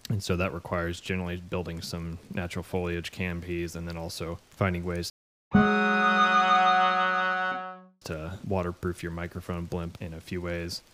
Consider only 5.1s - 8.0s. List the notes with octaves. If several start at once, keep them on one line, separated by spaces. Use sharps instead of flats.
F#3 G#3 F#5 D#6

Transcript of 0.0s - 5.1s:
And so that requires generally building some natural foliage canopies and then also finding ways